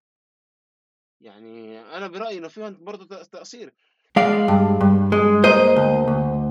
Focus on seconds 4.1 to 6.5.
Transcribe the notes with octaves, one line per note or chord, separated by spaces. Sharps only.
G#3 D5 F5
G2
G2
G#3
A#3 C5 D#5
D2
D2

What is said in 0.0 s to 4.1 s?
يعني أنا برأيي إنه فيهم برضه تقصير